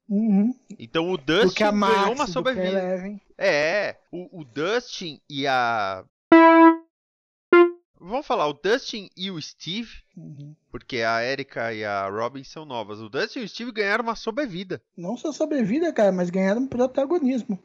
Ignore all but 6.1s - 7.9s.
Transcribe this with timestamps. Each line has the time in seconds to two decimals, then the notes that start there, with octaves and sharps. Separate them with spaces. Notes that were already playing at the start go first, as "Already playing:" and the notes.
6.32 E4
7.53 F4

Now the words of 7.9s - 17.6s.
Vamos falar, o Dustin e o Steve, Uhum. porque a Erika e a Robin são novas. O Dustin e o Steve ganharam uma sobrevida. Não só sobrevida, cara, mas ganharam protagonismo.